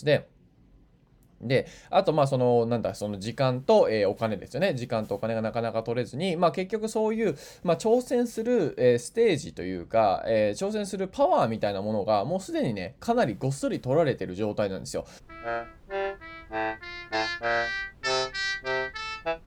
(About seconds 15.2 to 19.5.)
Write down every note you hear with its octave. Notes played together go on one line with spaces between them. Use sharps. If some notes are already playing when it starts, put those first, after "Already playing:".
E4
A#2
G3 F4
E4
A2 G4
F4
A2 F4
A#2 G4
C3 A4
G4
C3 G4
A4
E3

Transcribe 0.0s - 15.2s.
で、で、あと、まあ、その、なんだ、その時間と、えー、お金ですよね。時間とお金がなかなか取れずに、まあ、結局そういう、まあ、挑戦する、えー、ステージというか、えー、挑戦するパワーみたいなものが、もうすでにね、かなりごっそり取られてる状態なんですよ。